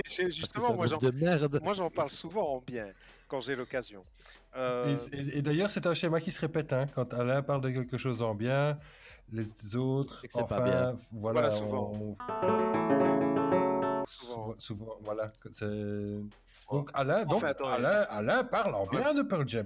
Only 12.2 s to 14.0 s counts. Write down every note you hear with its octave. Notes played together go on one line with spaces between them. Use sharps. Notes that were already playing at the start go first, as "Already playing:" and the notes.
Already playing: B3
A3
F#3
A3
F#3
E3
C#3
E3 F#3
E3
A3
F#3
A3